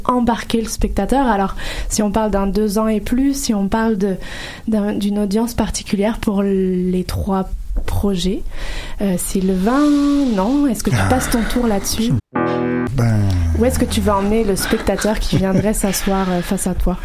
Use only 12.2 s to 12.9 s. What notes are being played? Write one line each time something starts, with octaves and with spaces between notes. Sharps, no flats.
E2 B2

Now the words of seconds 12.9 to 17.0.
Ben, où est-ce que tu veux emmener le spectateur qui viendrait s'asseoir euh, face à toi?